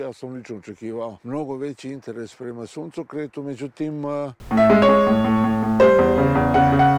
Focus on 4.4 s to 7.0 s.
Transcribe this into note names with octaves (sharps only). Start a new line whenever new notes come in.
A2
E5
G#3
C#5
G#3
A2
A2
A2
A2
G3 C5
E2
C#3
E2
C#3 F#5
C#3
F#5